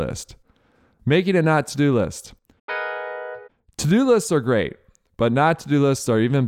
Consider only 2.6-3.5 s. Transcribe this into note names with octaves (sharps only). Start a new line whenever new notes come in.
G#4 A#4 B4 D#5 F#5 G#5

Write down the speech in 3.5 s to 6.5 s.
To do lists are great, but not to do lists are even